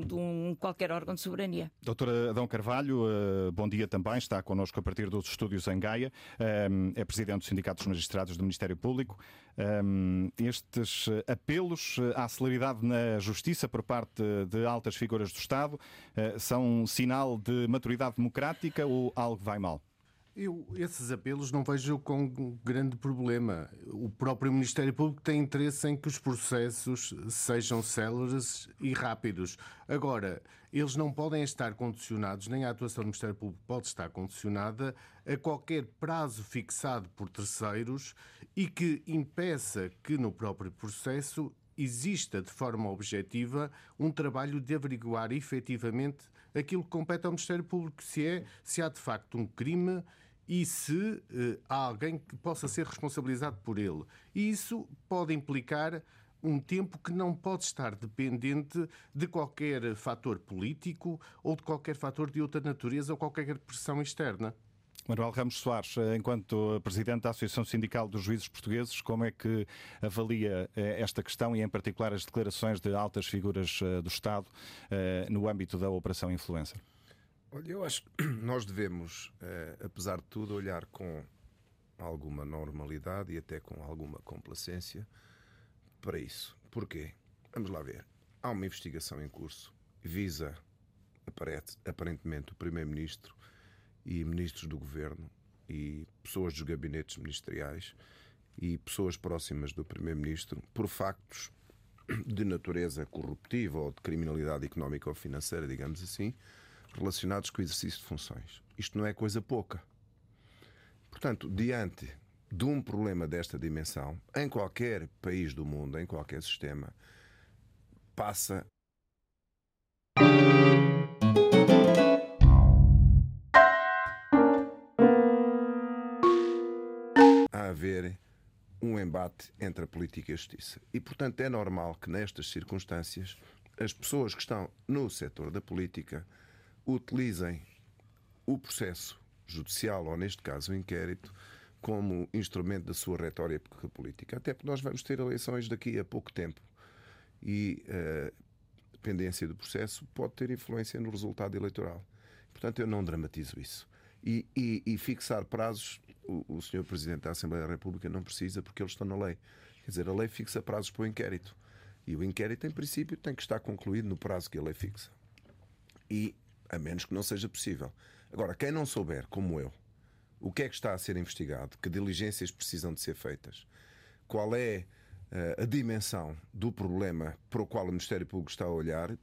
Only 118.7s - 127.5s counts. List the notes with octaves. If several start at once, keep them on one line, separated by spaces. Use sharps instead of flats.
C#3 E3 F3 C#4 D4 G4 G5 D#6
A2
B3 G#4
C3 F#3 D#4 A4 F#5
F3 G3 C4 D4 E4 A4
F3 E4
C#4 D4 B4 E5
F#1 C2
E5 F#5 C6 F#6 G6 A#6
A#3 C#4 D4
A#3 B3
F4
C#4 A#4 G#5